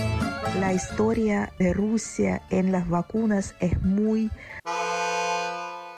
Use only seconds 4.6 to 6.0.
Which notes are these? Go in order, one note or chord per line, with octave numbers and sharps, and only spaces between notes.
F3 A4 B4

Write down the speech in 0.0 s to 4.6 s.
La historia de Rusia en las vacunas es muy,